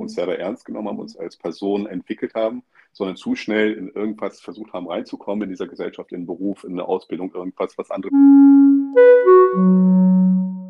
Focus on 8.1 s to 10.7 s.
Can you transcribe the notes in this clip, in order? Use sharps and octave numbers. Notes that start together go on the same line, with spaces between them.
C#4
B4
F#4
F#3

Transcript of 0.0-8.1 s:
uns selber ernst genommen haben, uns als Person entwickelt haben, sondern zu schnell in irgendwas versucht haben reinzukommen in dieser Gesellschaft, in den Beruf, in eine Ausbildung, irgendwas, was andere